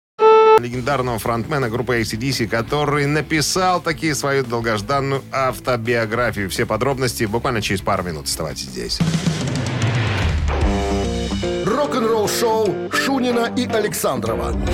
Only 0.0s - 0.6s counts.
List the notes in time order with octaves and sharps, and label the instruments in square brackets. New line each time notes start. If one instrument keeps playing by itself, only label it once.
[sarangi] A4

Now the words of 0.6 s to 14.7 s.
легендарного фронтмена группы ACDC, который написал такие свою долгожданную автобиографию. Все подробности буквально через пару минут. Оставайтесь здесь. Рок-н-ролл-шоу Шунина и Александрова